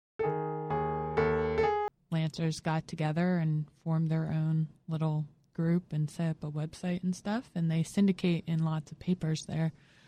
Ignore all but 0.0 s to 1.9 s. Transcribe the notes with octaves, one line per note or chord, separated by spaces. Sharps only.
A4
D#3 G#4
D#2 G#4
D#2 A4
A4
G#4